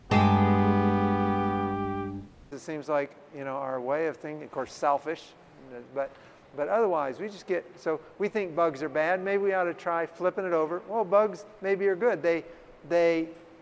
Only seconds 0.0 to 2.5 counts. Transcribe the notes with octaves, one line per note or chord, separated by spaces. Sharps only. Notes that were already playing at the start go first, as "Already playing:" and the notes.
G2 G#3 B3 G4 A5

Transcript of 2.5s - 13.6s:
It seems like you know our way of thinking, of course, selfish. But, but otherwise, we just get, so we think bugs are bad. Maybe we ought to try flipping it over. Well, bugs maybe are good. They, they